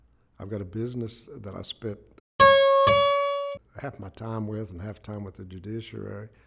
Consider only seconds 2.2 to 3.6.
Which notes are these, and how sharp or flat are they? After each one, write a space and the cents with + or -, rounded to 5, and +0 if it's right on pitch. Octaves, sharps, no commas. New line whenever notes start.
C#5 -20
C#5 +35